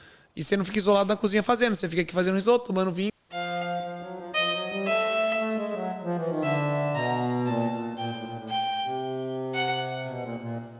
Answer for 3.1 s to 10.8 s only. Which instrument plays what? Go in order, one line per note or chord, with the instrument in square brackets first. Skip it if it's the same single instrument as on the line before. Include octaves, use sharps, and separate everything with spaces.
[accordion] F3 [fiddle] F5
[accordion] F3
F#3
F3
[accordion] F3 [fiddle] D#5
[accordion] F#3
G3
[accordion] A3 [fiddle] E5
[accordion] A3
G#3
F#3
F3
E3
D#3
[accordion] D3 [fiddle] E5
[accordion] B2 [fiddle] A#5
[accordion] A#2 [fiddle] A5
[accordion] A#2
[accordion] A#2 [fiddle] G5
[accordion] A2
A#2
A2
[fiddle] G5
[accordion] C3
[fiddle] F#5
[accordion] B2
A#2
A#2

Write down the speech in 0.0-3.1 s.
E você não fica isolado na cozinha fazendo, você fica aqui fazendo risoto, tomando vinho